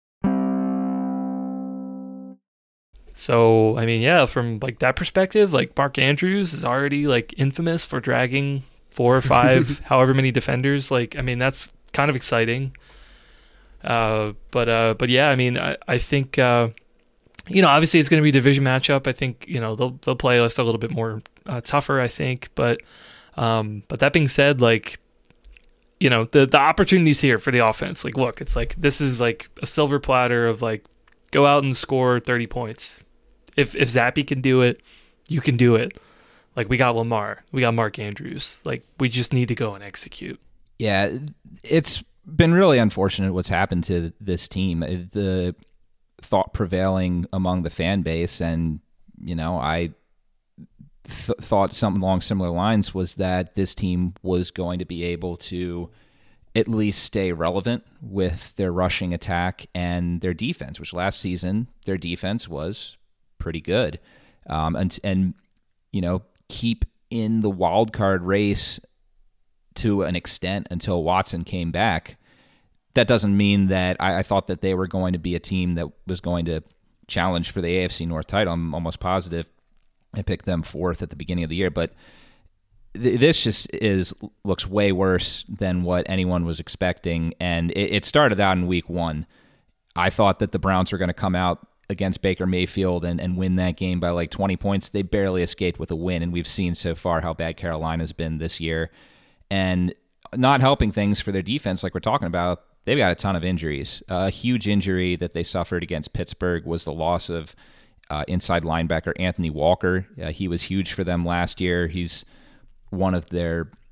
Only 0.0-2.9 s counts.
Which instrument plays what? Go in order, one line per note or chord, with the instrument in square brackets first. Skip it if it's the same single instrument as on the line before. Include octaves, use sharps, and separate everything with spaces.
[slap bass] G3 C4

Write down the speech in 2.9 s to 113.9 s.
So I mean, yeah, from like that perspective, like Mark Andrews is already like infamous for dragging four or five, however many defenders. Like, I mean, that's kind of exciting. Uh, but uh, but yeah, I mean, I, I think uh, you know, obviously it's going to be a division matchup. I think you know they'll they'll play us a little bit more uh, tougher. I think, but um, but that being said, like you know the the opportunities here for the offense. Like, look, it's like this is like a silver platter of like go out and score thirty points. If if Zappe can do it, you can do it. Like we got Lamar, we got Mark Andrews. Like we just need to go and execute. Yeah, it's been really unfortunate what's happened to this team. Uh, the thought prevailing among the fan base, and you know, I th- thought something along similar lines was that this team was going to be able to at least stay relevant with their rushing attack and their defense, which last season their defense was pretty good, um, and and you know keep in the wild card race to an extent until Watson came back. That doesn't mean that I, I, thought that they were going to be a team that was going to challenge for the AFC North title. I'm almost positive I picked them fourth at the beginning of the year, but th- this just is looks way worse than what anyone was expecting. And it, it started out in week one. I thought that the Browns were going to come out against Baker Mayfield and, and win that game by like 20 points. They barely escaped with a win, and we've seen so far how bad Carolina's been this year. And not helping things for their defense, like we're talking about, they've got a ton of injuries. A huge injury that they suffered against Pittsburgh was the loss of uh, inside linebacker Anthony Walker. Uh, he was huge for them last year. He's one of their